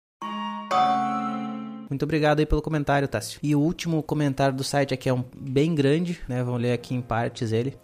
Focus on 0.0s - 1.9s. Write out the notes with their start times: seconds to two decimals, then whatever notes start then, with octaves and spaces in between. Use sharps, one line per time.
0.22 G#3 A#5 C#6
0.71 C#3 A3 C4 C#5 F#5 C#6 D#6 E6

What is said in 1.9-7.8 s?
Muito obrigado aí pelo comentário, Tássio. E o último comentário do site aqui é um bem grande, né? Vamos ler aqui em partes ele.